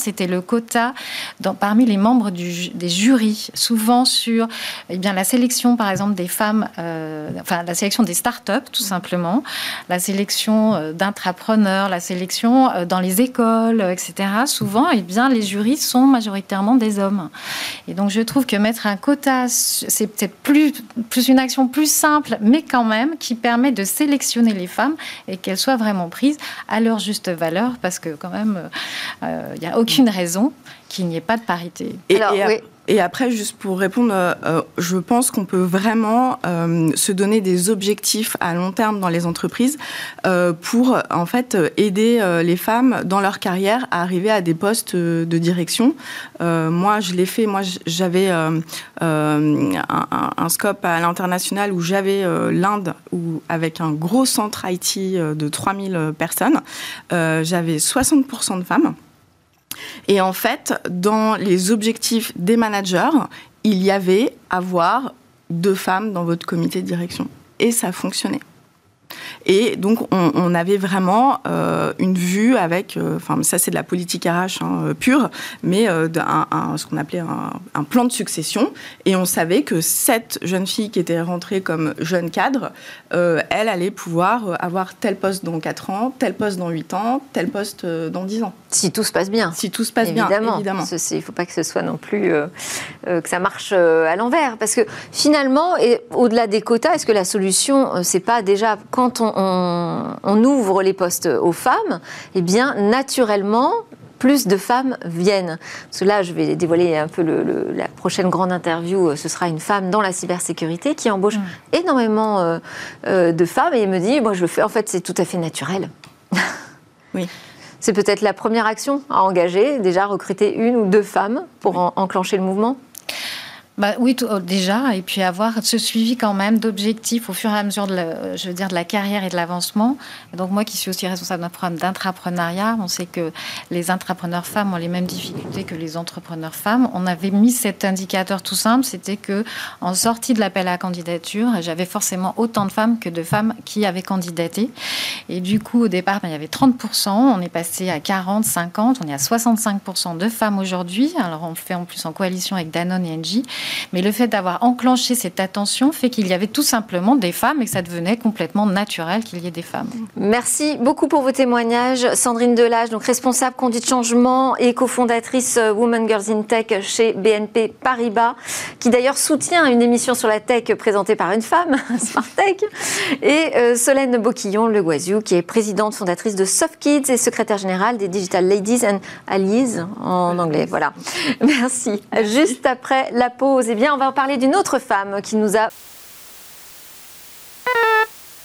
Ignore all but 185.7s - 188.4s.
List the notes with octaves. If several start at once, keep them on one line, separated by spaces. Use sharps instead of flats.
B4
A#4
A4